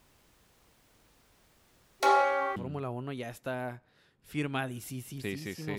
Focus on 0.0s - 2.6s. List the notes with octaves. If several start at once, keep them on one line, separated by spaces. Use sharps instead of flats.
C#4 G4